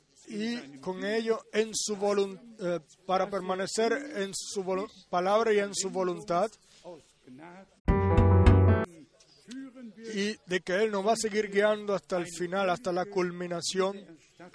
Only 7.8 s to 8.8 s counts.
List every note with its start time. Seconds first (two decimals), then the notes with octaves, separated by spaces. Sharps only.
7.88 F#2 G3
8.10 E3
8.17 F#2
8.31 F#3
8.46 F#2
8.68 A3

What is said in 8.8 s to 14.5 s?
Y de que Él nos va a seguir guiando hasta el final, hasta la culminación